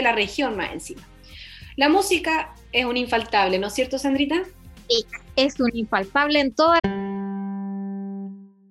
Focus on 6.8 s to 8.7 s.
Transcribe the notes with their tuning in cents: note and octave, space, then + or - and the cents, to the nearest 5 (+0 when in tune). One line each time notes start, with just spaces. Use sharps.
G3 +5